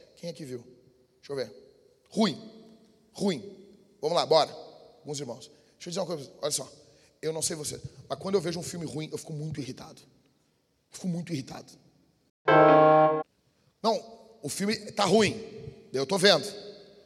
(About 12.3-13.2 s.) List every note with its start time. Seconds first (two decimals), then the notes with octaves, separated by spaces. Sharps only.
12.48 D#3 E4 A4 C5
12.68 C#4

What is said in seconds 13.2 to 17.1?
Não, o filme tá ruim. Eu tô vendo.